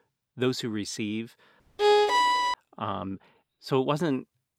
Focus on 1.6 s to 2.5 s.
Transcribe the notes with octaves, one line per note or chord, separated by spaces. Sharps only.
G#4
B5